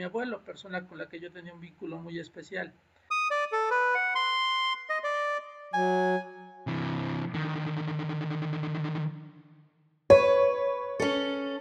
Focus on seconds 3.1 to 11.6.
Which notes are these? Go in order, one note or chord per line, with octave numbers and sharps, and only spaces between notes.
D#6
D5
A4
B4
F#5
C6
D#5
D5
F#3 G#5
C3 E3
D3 D#3
B4 C#5
C#4 A4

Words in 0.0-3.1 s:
abuelo, persona con la que yo tenía un vínculo muy especial.